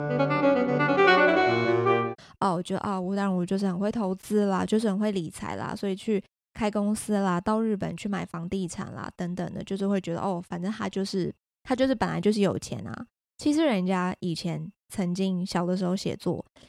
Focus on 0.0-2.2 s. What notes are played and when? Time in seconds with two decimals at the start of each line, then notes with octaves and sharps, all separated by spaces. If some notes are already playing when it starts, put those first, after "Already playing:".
Already playing: D3
0.09 G2 B3
0.18 C#4
0.29 F#3 D4
0.42 C#4
0.48 G2
0.55 B3
0.67 D3 B3
0.78 D4
0.87 F#3 C#4
0.97 G4
1.07 F#3 F#4
1.17 D4
1.26 F#2 E4
1.36 F#4
1.46 A#2
1.65 A#2
1.85 A#2 G4